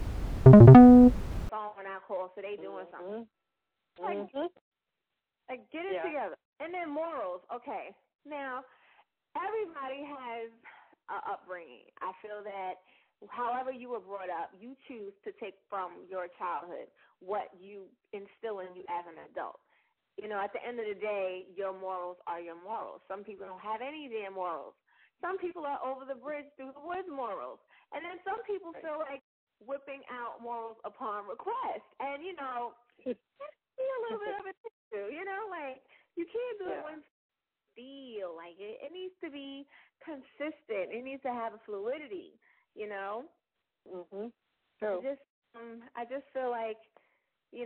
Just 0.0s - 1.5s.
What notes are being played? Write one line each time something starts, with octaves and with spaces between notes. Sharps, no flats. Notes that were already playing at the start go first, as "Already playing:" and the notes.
C3
G#3
A#2
C3
B3